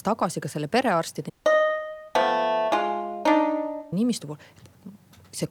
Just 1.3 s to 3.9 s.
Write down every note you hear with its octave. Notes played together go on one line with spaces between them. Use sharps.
D#5
F3 A3 B3
G#3 F4
D4 D#4